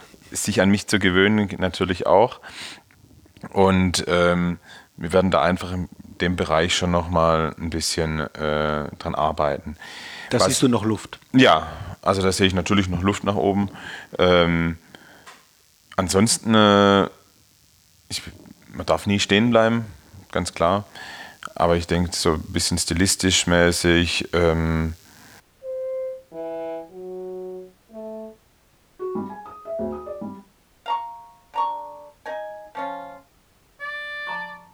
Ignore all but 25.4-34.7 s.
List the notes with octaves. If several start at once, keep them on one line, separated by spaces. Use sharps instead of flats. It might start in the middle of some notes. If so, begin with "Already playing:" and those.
C5
E3
F#3
A3
F#4
G3
G#5
D#6
E5
D2
D#6
D5
G3
F5 A#5 C#6
D3 A#5 C#6
D#4 G#5
F3 C#4 F4
D5
A5 A#5 C#6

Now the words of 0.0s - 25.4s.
Sich an mich zu gewöhnen, natürlich auch. Und ähm, wir werden da einfach in dem Bereich schon nochmal ein bisschen äh, dran arbeiten. Da siehst du noch Luft? Ja, also da sehe ich natürlich noch Luft nach oben. Ähm, ansonsten, äh, ich, man darf nie stehen bleiben, ganz klar. Aber ich denke, so ein bisschen stilistisch mäßig, ähm,